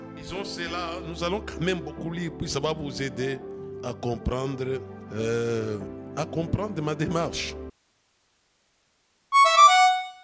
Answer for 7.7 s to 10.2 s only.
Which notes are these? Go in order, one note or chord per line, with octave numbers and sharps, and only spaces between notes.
C#6
E5
D6
F#5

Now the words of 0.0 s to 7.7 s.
Disons cela, nous allons quand même beaucoup lire, puis ça va vous aider à comprendre, euh, à comprendre ma démarche